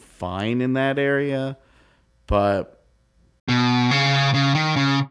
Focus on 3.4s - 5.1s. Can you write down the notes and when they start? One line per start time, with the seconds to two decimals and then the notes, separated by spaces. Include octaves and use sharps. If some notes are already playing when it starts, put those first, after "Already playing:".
3.49 B2
3.91 C#3
4.34 C#3
4.55 D#3
4.76 C#3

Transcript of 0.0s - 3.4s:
fine in that area, but